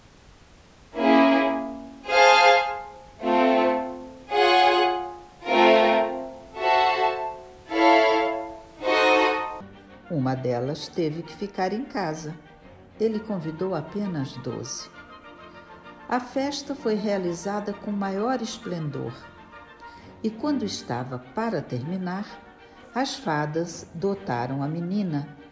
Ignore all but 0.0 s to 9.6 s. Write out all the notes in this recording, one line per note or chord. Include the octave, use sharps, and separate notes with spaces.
A#3 C#4 E4 G#4
G#4 C5 F5 A5
A3 C4 F4 A4
F4 G#4 C#5 F#5
A3 C4 F4 A#4
F#4 A4 C5 E5 A5
E4 A4 C#5 F5
D#4 F#4 A4 C5 D#5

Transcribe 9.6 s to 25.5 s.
uma delas teve que ficar em casa. Ele convidou apenas doze. A festa foi realizada com maior esplendor. E quando estava para terminar, as fadas dotaram a menina